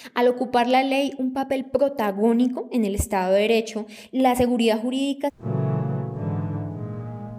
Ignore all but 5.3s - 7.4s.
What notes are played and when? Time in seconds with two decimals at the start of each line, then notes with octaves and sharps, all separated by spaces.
5.41 A#2 C#3 E3 F#3 A3
6.16 G#2 D3 E3
6.69 A#2 G#3